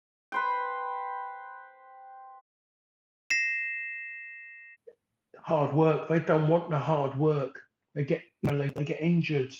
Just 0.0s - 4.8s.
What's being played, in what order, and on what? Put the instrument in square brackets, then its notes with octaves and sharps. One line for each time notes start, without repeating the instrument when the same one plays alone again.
[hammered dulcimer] B4 C5 G5
[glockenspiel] A#6 C7 E7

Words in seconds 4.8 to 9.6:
hard work. They don't want the hard work. They get you know, they, they get injured.